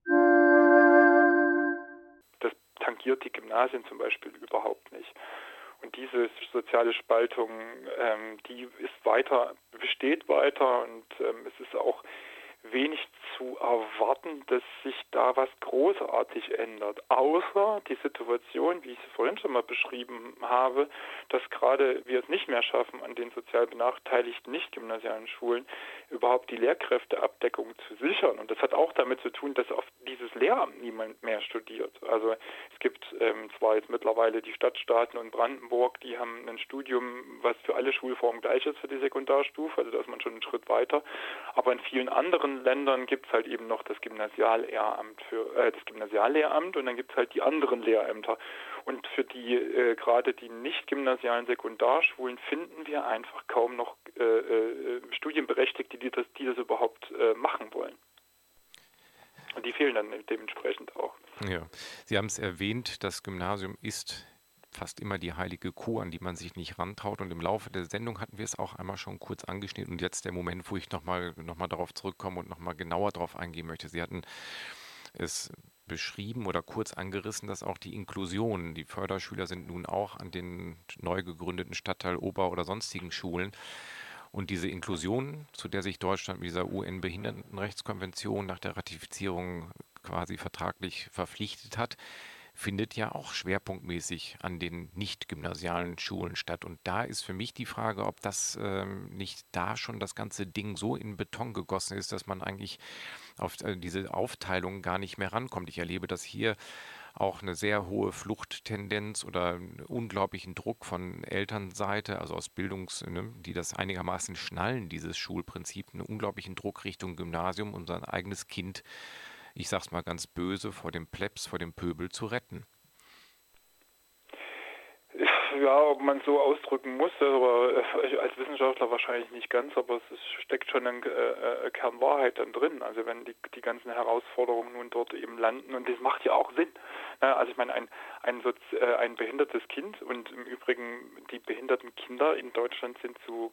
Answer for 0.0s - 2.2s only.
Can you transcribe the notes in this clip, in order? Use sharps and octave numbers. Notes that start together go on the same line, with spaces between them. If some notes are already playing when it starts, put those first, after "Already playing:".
D4 F4 G6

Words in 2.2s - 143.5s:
das tangiert die Gymnasien zum Beispiel überhaupt nicht. Und diese soziale Spaltung, ähm, die ist weiter, besteht weiter und ähm, es ist auch wenig zu erwarten, dass sich da was großartig ändert. Außer die Situation, wie ich sie vorhin schon mal beschrieben habe, dass gerade wir es nicht mehr schaffen, an den sozial benachteiligten nicht-gymnasialen Schulen überhaupt die Lehrkräfteabdeckung zu sichern. Und das hat auch damit zu tun, dass auf dieses Lehramt niemand mehr studiert. Also es gibt ähm, zwar jetzt mittlerweile die Stadtstaaten und Brandenburg, die haben ein Studium, was für alle Schulformen gleich ist für die Sekundarstufe, also da ist man schon einen Schritt weiter. Aber in vielen anderen Ländern gibt es halt eben noch das Gymnasiallehramt für äh, das Gymnasiallehramt und dann gibt es halt die anderen Lehrämter. Und für die äh, gerade die nicht gymnasialen Sekundarschulen finden wir einfach kaum noch äh, äh, Studienberechtigte, die das, die das überhaupt äh, machen wollen. Und die fehlen dann dementsprechend auch. Ja, Sie haben es erwähnt, das Gymnasium ist fast immer die heilige Kuh, an die man sich nicht rantraut. Und im Laufe der Sendung hatten wir es auch einmal schon kurz angeschnitten. Und jetzt der Moment, wo ich nochmal noch mal darauf zurückkomme und nochmal genauer darauf eingehen möchte. Sie hatten es beschrieben oder kurz angerissen, dass auch die Inklusion, die Förderschüler sind nun auch an den neu gegründeten Stadtteil Ober- oder sonstigen Schulen. Und diese Inklusion, zu der sich Deutschland mit dieser UN-Behindertenrechtskonvention nach der Ratifizierung quasi vertraglich verpflichtet hat, findet ja auch schwerpunktmäßig an den nicht-gymnasialen Schulen statt. Und da ist für mich die Frage, ob das ähm, nicht da schon das ganze Ding so in Beton gegossen ist, dass man eigentlich auf äh, diese Aufteilung gar nicht mehr rankommt. Ich erlebe das hier auch eine sehr hohe Fluchttendenz oder unglaublichen Druck von Elternseite, also aus Bildungs, ne, die das einigermaßen schnallen, dieses Schulprinzip, einen unglaublichen Druck Richtung Gymnasium, um sein eigenes Kind ich sag's mal ganz böse, vor dem Plebs, vor dem Pöbel zu retten ja, ob man so ausdrücken muss, aber äh, als Wissenschaftler wahrscheinlich nicht ganz, aber es steckt schon ein äh, äh, Kern Wahrheit dann drin. Also wenn die, die ganzen Herausforderungen nun dort eben landen und das macht ja auch Sinn. Also ich meine, ein, ein, äh, ein behindertes Kind und im Übrigen die behinderten Kinder in Deutschland sind zu